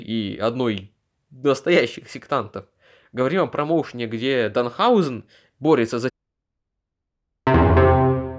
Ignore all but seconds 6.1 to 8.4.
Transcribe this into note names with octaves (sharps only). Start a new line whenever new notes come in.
C3
E2
F#2
F2
C3